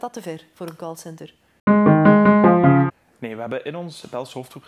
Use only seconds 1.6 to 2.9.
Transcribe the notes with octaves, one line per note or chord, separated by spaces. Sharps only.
G#3
D#3
G#3
G#3
F3
C#3